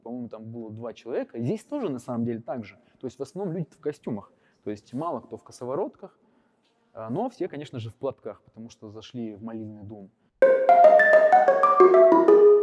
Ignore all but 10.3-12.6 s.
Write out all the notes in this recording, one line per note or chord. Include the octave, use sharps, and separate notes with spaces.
C5
F5
D#5
A6
D#5
F#5
C#5
D6
F#4
E5
E4
G#4